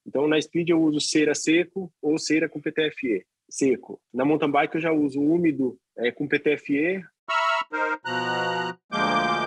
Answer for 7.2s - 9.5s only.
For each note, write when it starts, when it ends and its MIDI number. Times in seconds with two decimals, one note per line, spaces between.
7.29 7.61 76
7.29 7.61 82
7.29 7.61 83
7.29 7.61 85
7.29 7.61 88
7.29 7.61 89
7.73 7.94 63
7.73 7.94 70
7.73 7.94 72
8.05 8.70 47
8.05 8.70 53
8.05 8.70 82
8.05 8.70 90
8.92 9.44 38
8.92 9.44 53
8.92 9.44 56
8.92 9.44 58
8.92 9.44 86
8.92 9.44 91